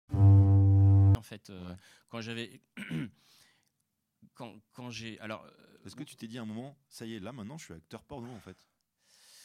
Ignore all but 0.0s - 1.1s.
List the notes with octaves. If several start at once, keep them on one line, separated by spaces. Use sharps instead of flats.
G2
G2